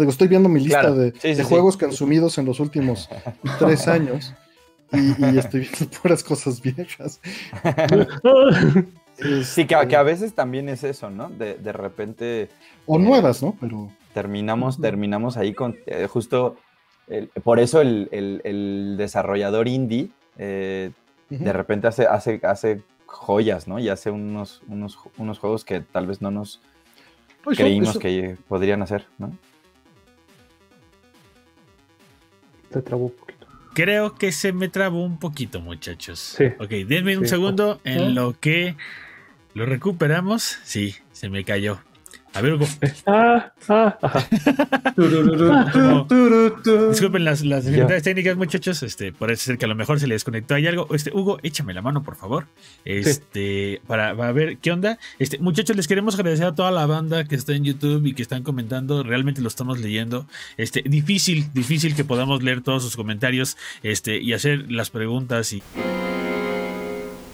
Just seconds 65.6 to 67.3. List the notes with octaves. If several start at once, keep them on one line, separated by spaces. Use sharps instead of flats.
F#3 B3 C4 D#4 F4 G#4